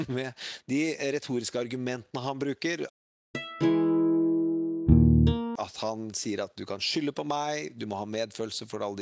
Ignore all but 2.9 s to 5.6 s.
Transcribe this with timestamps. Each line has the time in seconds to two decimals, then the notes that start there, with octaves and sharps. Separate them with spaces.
3.35 E5
3.61 E3 G#3 E4
4.88 D#2 A#2
5.27 A#3